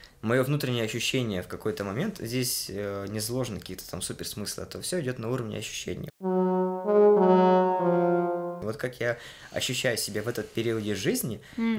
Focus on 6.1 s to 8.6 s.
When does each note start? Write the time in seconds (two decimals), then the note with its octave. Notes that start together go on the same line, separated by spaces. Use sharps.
6.22 F#3
6.85 G#3
7.17 F#3
7.80 F3